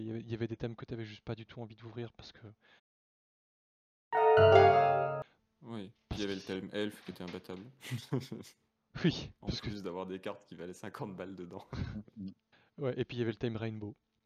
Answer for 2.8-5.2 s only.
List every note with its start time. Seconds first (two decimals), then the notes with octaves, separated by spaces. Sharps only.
4.13 A4 D#5 F5 F#5 A#5
4.37 G2 C#3 A#3 E5 F6 F#6
4.52 G4 G#4 C#5 F5
4.71 D#5 E6 F6